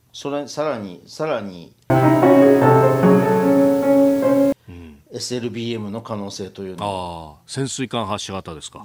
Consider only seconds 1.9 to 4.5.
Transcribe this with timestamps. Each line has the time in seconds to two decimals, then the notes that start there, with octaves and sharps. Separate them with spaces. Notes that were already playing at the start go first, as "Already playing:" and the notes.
Already playing: C3 E4
2.03 D#4
2.22 C#4 F#4
2.42 G#4
2.62 C3 A4
2.82 C5
3.03 F#3 G#4
3.22 A4
3.43 C#4
3.82 C#4
4.22 C#4 C5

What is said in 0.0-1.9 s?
それさらにさらに、